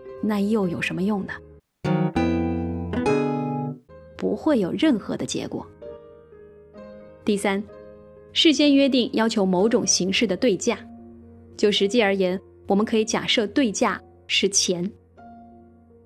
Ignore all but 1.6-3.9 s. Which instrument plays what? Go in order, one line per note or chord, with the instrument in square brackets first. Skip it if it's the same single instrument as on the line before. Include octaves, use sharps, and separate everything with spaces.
[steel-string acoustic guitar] D#3 F3 F#3
[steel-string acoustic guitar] F2 E4 G5 [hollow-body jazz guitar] B3
[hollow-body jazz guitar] G#3 B3
[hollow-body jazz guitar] B2 D3 [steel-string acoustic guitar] G#4 G#5